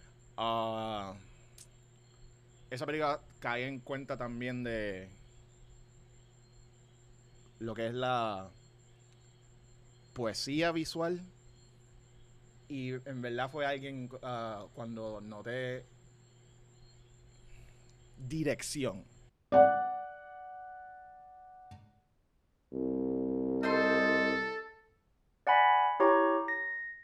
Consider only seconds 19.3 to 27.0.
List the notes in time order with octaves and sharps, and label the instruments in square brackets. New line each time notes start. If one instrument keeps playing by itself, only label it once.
[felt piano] D5 F#5
[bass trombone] C2
[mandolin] D#4 C5 C6 [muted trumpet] A4
[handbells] D5 F#5 G#5 B5 B6
E4 G4 C#5 G5 A#5 C#6
A#6